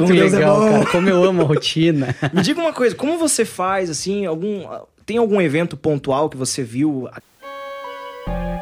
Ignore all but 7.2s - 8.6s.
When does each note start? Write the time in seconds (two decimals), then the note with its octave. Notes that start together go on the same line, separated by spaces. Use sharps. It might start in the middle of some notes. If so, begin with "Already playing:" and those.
7.42 C#4 C#5 G6
7.84 B4 B5
8.27 F1 F3 D5 G5 G#5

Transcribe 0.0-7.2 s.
muito é legal, bom. cara. Como eu amo a rotina. Me diga uma coisa, como você faz, assim, algum... Tem algum evento pontual que você viu a